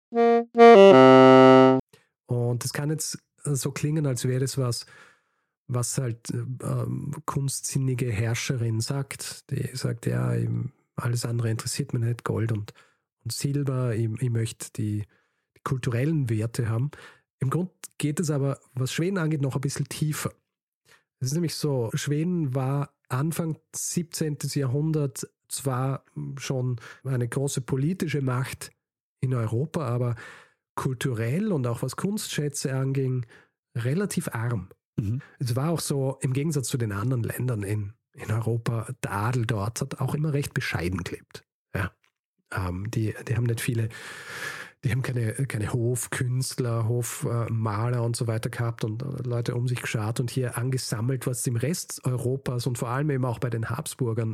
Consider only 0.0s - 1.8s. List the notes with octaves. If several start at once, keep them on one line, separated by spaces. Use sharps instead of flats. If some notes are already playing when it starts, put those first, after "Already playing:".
A#3
A#3
G3
C3